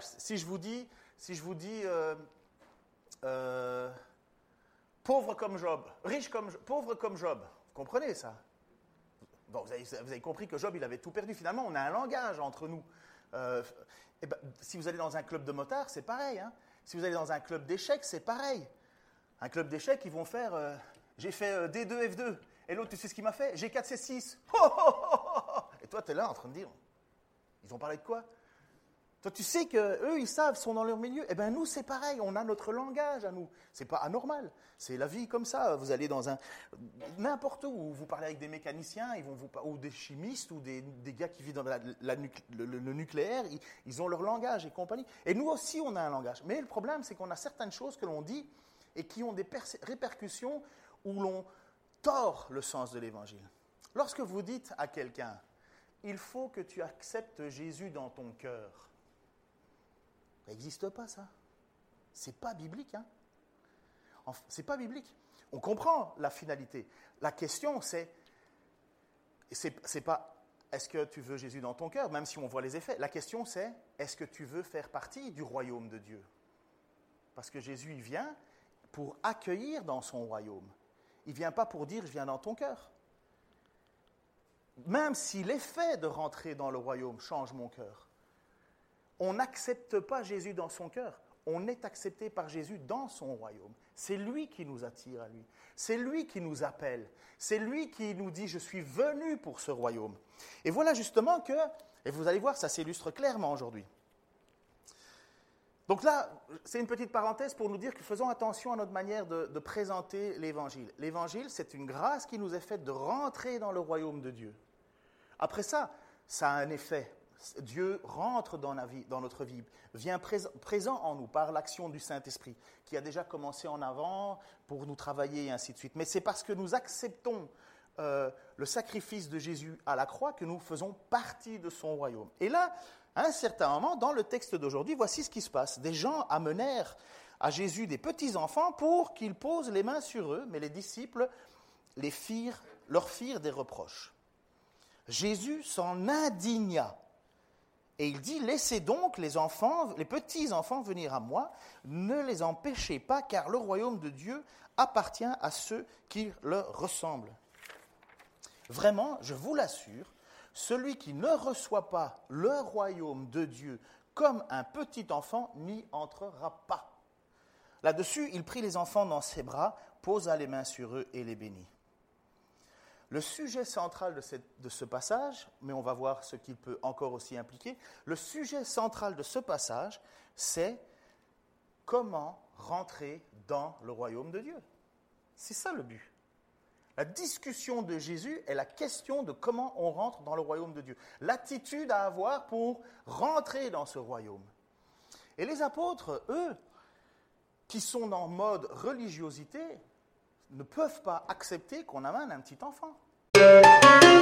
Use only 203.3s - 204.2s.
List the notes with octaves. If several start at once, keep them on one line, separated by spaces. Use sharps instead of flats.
G3
A5
C#4
F4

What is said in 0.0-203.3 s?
Si je vous dis, si je vous dis euh, pauvre comme Job, riche comme pauvre comme Job. Vous comprenez ça? Bon, vous, avez, vous avez compris que Job, il avait tout perdu. Finalement, on a un langage entre nous. Euh, eh ben, si vous allez dans un club de motards, c'est pareil. hein. Si vous allez dans un club d'échecs, c'est pareil. Un club d'échecs, ils vont faire euh, j'ai fait euh, D2, F2. Et l'autre, tu sais ce qu'il m'a fait? G4, C6. Oh, oh, oh, oh, oh. Et toi, tu es là en train de dire ils ont parlé de quoi? Toi, tu sais que eux, ils savent, sont dans leur milieu. Eh bien, nous, c'est pareil. On a notre langage à nous. C'est pas anormal. C'est la vie comme ça. Vous allez dans un n'importe où. Vous parlez avec des mécaniciens, ils ou des chimistes ou des, gars qui vivent dans le, nucléaire. Ils, ils ont leur langage et compagnie. Et nous aussi, on a un langage. Mais le problème, c'est qu'on a certaines choses que l'on dit et qui ont des répercussions où l'on tord le sens de l'évangile. Lorsque vous dites à quelqu'un, il faut que tu acceptes Jésus dans ton cœur, ça n'existe pas ça. C'est pas biblique, hein. C'est pas biblique. On comprend la finalité. La question, c'est, c'est, c'est pas est-ce que tu veux Jésus dans ton cœur, même si on voit les effets. La question, c'est est-ce que tu veux faire partie du royaume de Dieu? Parce que Jésus, il vient pour accueillir dans son royaume. Il vient pas pour dire je viens dans ton cœur. Même si l'effet de rentrer dans le royaume change mon cœur, on n'accepte pas Jésus dans son cœur. On est accepté par Jésus dans son royaume. C'est lui qui nous attire à lui. C'est lui qui nous appelle. C'est lui qui nous dit je suis venu pour ce royaume. Et voilà justement que, et vous allez voir, ça s'illustre clairement aujourd'hui. Donc là, c'est une petite parenthèse pour nous dire que faisons attention à notre manière de, présenter l'évangile. L'évangile, c'est une grâce qui nous est faite de rentrer dans le royaume de Dieu. Après ça, ça a un effet. Dieu rentre dans, notre vie, vient présent, présent en nous par l'action du Saint-Esprit, qui a déjà commencé en avant pour nous travailler et ainsi de suite. Mais c'est parce que nous acceptons euh, le sacrifice de Jésus à la croix que nous faisons partie de son royaume. Et là, à un certain moment, dans le texte d'aujourd'hui, voici ce qui se passe. Des gens amenèrent à Jésus des petits-enfants pour qu'il pose les mains sur eux, mais les disciples les firent, leur firent des reproches. Jésus s'en indigna. Et il dit, laissez donc les enfants, les petits-enfants venir à moi, ne les empêchez pas, car le royaume de Dieu appartient à ceux qui leur ressemblent. Vraiment, je vous l'assure, celui qui ne reçoit pas le royaume de Dieu comme un petit enfant n'y entrera pas. Là-dessus, il prit les enfants dans ses bras, posa les mains sur eux et les bénit. Le sujet central de, ce passage, mais on va voir ce qu'il peut encore aussi impliquer, le sujet central de ce passage, c'est comment rentrer dans le royaume de Dieu. C'est ça le but. La discussion de Jésus est la question de comment on rentre dans le royaume de Dieu. L'attitude à avoir pour rentrer dans ce royaume. Et les apôtres, eux, qui sont dans mode religiosité, ne peuvent pas accepter qu'on amène un petit enfant.